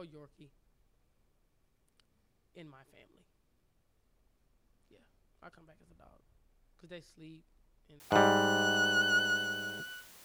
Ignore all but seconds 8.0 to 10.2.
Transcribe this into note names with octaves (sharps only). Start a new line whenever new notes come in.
G#2 G3 F#6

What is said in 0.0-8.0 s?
a Yorkie in my family. Yeah, I come back as a dog because they sleep and